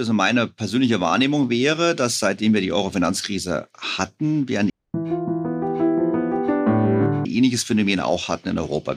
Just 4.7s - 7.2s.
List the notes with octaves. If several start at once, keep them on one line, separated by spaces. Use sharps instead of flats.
E3
F4
E3
B3
G4
E4
F3
B3
G4
D4
A2
G3
D3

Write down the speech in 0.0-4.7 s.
also meine persönliche Wahrnehmung wäre, dass seitdem wir die Euro-Finanzkrise hatten, wir ein